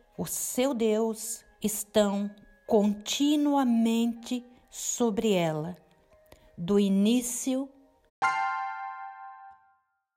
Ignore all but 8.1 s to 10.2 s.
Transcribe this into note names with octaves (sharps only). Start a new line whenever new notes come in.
G5 A5 C6 F6 C7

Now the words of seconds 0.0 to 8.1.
o seu Deus, estão continuamente sobre ela, do início